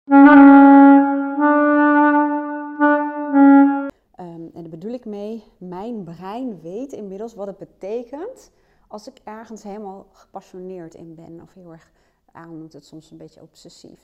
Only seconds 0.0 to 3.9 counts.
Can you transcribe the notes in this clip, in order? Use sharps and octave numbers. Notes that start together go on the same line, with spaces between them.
C#4
D4
C#4
D4
D4
C#4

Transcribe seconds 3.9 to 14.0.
Um, en daar bedoel ik mee, mijn brein weet inmiddels wat het betekent als ik ergens helemaal gepassioneerd in ben. Of heel erg, aan noemt het soms een beetje obsessief.